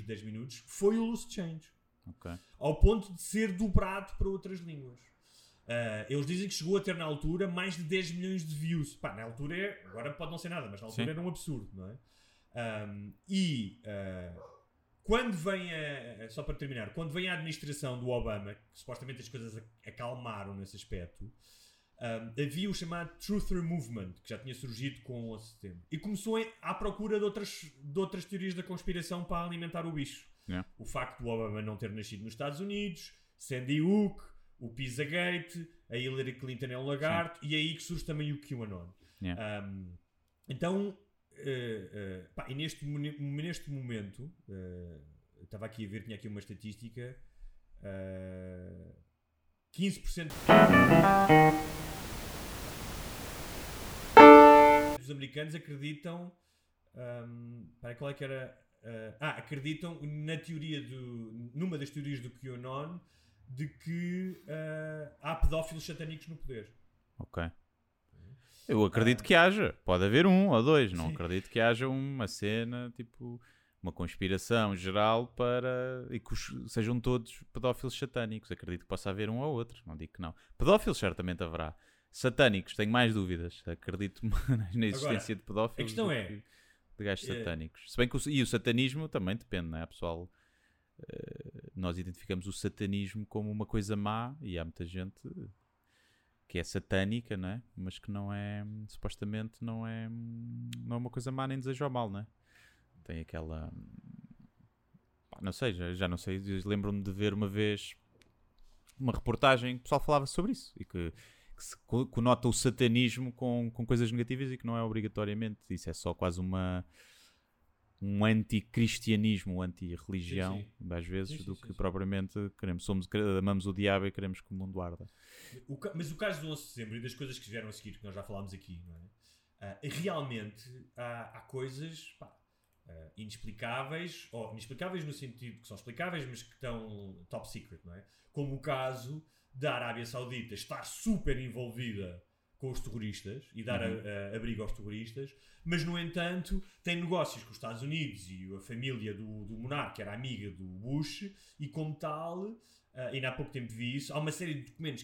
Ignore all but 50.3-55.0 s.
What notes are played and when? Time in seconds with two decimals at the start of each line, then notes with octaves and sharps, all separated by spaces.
50.49 E3 F#3 G#3 A3 B3
50.69 F#2 B2 D5
50.87 C#2 E3
51.04 G3
51.29 D#3
54.17 D4 A4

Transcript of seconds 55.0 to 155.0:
dos americanos acreditam, um, para qual é que era? eh, ah, acreditam na teoria do, numa das teorias do QAnon de que eh, há pedófilos satânicos no poder. Ok. Eu acredito que haja. Pode haver um ou dois. Não acredito que haja uma cena, tipo, uma conspiração geral para. e que os- sejam todos pedófilos satânicos. Acredito que possa haver um ou outro. Não digo que não. Pedófilos certamente haverá. Satânicos, tenho mais dúvidas. Acredito na existência de pedófilos. a questão é, que De gajos eh, satânicos. Se bem que o, e o satanismo também depende, não é? Pessoal, eh, nós identificamos o satanismo como uma coisa má e há muita gente que é satânica, não é? Mas que não é, supostamente, não é, não é uma coisa má nem deseja o mal, não é? Tem aquela. Não sei, já, já não sei. Lembro-me de ver uma vez uma reportagem que o pessoal falava sobre isso e que, que se co- conota o satanismo com, com coisas negativas e que não é obrigatoriamente. Isso é só quase uma. Um anticristianismo, um anti-religião, às vezes, Sim, do sim, que sim. propriamente queremos. Somos, amamos o diabo e queremos que o mundo arda. O mas o caso do 11 de setembro e das coisas que vieram a seguir, que nós já falámos aqui, é? Ah, realmente há, há coisas pá, ah, inexplicáveis, ou inexplicáveis no sentido que são explicáveis, mas que estão top secret, não é? Como o caso da Arábia Saudita estar super envolvida com os terroristas e dar a- a- abrigo aos terroristas, mas no entanto tem negócios com os Estados Unidos e a família do, do monarca era amiga do Bush e como tal, ah, ainda há pouco tempo vi isso, há uma série de documentos